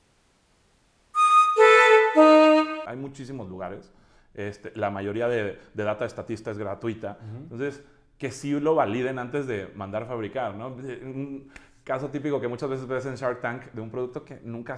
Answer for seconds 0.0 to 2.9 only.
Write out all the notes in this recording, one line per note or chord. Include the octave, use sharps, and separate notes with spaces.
D#6
A4 B4
D#4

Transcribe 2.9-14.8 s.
Hay muchísimos lugares. Este, la mayoría de, de data Estatista es gratuita. Entonces, que sí lo validen antes de mandar a fabricar, ¿no? Caso típico que muchas veces ves en Shark Tank de un producto que nunca ha